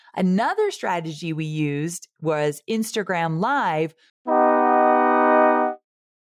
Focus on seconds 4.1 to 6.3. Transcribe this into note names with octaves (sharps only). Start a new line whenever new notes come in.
B3 D#4 G4 D#5 F#5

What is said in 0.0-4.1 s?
another strategy we used was Instagram live